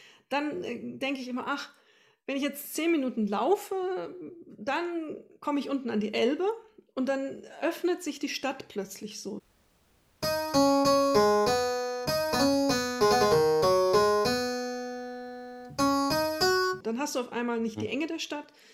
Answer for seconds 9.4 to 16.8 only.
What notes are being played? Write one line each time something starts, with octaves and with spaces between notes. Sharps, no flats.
D#4
C#4
C#4
G#3
B3
D#4
B3
C#4
B3
G#3
B3
G#3
D#3
F#3
G#3
B3
C#4
D#4
F#4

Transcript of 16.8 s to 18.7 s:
Dann hast du auf einmal nicht die hm. Enge der Stadt,